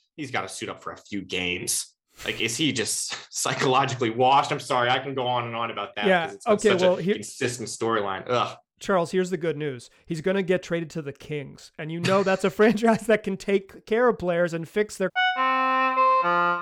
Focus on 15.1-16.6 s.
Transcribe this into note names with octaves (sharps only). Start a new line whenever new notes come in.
F#5
C4
C5
F3